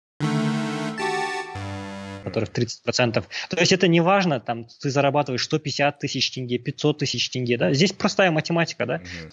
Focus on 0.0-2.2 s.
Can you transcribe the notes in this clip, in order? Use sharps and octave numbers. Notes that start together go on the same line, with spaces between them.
D3 D#3 A3
F#4 G4 A5
G2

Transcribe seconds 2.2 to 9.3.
которых 30%. То есть это не важно, там, ты зарабатываешь 150 тысяч тенге, 500 тысяч тенге, да, здесь простая математика, да, mm-hmm.